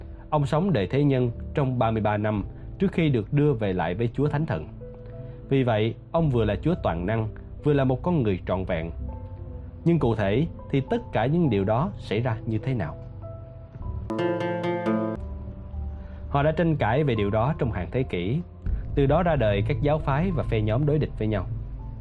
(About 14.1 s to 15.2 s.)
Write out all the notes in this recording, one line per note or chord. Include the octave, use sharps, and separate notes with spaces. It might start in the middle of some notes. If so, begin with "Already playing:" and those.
Already playing: A2
F3
F3
F3
A2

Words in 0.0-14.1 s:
Ông sống đời thế nhân trong 33 năm trước khi được đưa về lại với Chúa Thánh Thần. Vì vậy, ông vừa là Chúa toàn năng, vừa là một con người trọn vẹn. Nhưng cụ thể thì tất cả những điều đó xảy ra như thế nào?